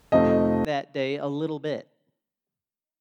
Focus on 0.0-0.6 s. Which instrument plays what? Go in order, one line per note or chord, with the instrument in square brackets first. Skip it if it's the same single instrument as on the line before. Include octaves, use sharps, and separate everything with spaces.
[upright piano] F2 C3 F3 A3 D#4 D#5